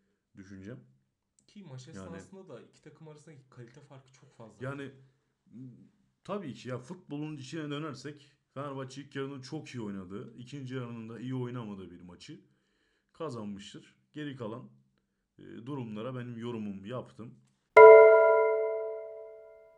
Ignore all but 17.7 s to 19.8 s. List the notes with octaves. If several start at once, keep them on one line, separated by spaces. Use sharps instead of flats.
A4 D5 E5 B5 F6 C7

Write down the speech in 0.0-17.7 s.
düşüncem. Ki maç Yani- esnasında da iki takım arasındaki kalite farkı çok fazla. Yani tabii ki ya futbolun içine dönersek Fenerbahçe ilk yarının çok iyi oynadığı, ikinci yarının da iyi oynamadığı bir maçı kazanmıştır. Geri kalan e, durumlara benim yorumumu yaptım.